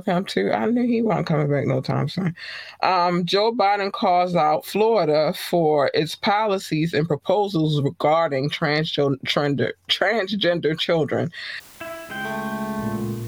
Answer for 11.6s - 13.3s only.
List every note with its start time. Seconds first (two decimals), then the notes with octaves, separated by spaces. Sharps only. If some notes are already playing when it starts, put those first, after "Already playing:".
11.81 E4
12.09 C#2 G#3 G5
12.25 A3
12.79 A1 A#2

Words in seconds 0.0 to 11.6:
him too. I knew he wasn't coming back no time soon. Um, Joe Biden calls out Florida for its policies and proposals regarding transgender transgender children.